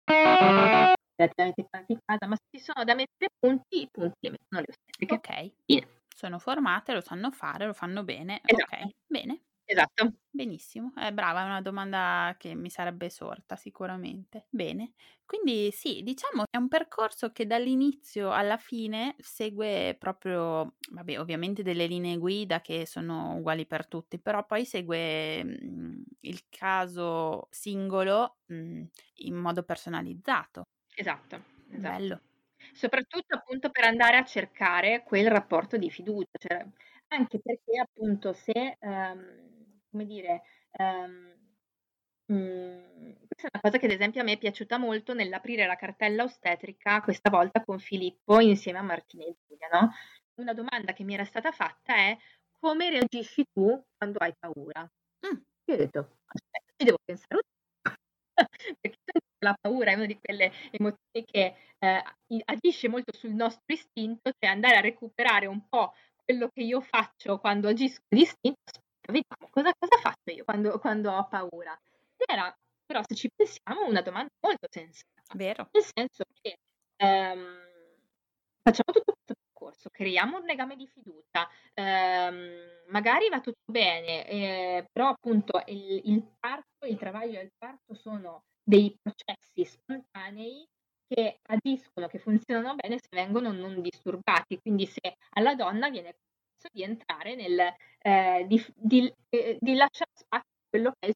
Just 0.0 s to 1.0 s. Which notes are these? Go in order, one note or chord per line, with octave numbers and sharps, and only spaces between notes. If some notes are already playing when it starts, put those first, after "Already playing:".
D#4
F#4
G3
A3
F#4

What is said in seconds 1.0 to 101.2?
relativamente casa, ma se ci sono da mettere punti, i punti li mettono le ostetriche. Ok, Fine. sono formate, lo sanno fare, lo fanno bene. Esatto. Ok, bene, Esatto. benissimo. Eh, brava, è una domanda che mi sarebbe sorta sicuramente. Bene, quindi sì, diciamo è un percorso che dall'inizio alla fine segue proprio, vabbè, ovviamente delle linee guida che sono uguali per tutti, però poi segue mm, il caso singolo mm, in modo personalizzato. Esatto, esatto. Bello. Soprattutto appunto per andare a cercare quel rapporto di fiducia, cioè, anche perché appunto se, ehm, come dire, ehm, mm, questa è una cosa che ad esempio a me è piaciuta molto nell'aprire la cartella ostetrica, questa volta con Filippo insieme a Martina e Giulia, no? Una domanda che mi era stata fatta è come reagisci tu quando hai paura? Mm. Io ho detto, aspetta, ci devo pensare perché la paura è una di quelle emozioni che eh, agisce molto sul nostro istinto, cioè andare a recuperare un po' quello che io faccio quando agisco l'istinto, vediamo cosa, cosa faccio io quando, quando ho paura. Era però se ci pensiamo una domanda molto sensata. Vero. Nel senso che ehm, facciamo tutto questo percorso, creiamo un legame di fiducia, ehm, magari va tutto bene, eh, però appunto il, il parto, il travaglio e il parto sono dei processi spontanei che agiscono, che funzionano bene se vengono non disturbati. Quindi se alla donna viene di entrare nel, eh, di, di, eh, di, lasciare spazio a quello che è il